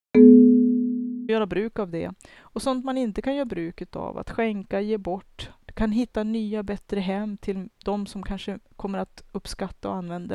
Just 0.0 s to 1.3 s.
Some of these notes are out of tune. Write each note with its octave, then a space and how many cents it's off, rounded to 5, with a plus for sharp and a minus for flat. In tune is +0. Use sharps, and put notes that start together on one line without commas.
G#3 +40 B3 +0 G#4 +45